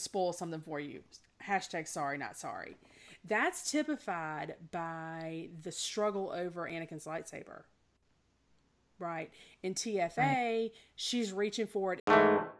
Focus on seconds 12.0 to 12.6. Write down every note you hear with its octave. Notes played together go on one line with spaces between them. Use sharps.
G#2 E3 A3